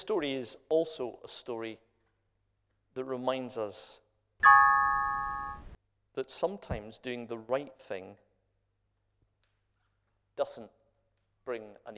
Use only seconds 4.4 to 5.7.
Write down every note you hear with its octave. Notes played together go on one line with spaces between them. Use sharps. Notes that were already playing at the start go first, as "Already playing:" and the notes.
G#5 C#6 D#6 G#6 A6